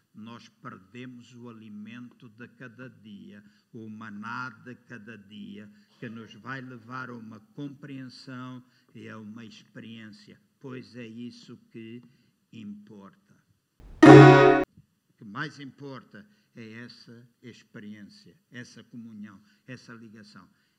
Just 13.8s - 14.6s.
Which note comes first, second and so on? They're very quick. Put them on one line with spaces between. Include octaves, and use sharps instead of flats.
D#4 C#3 F#4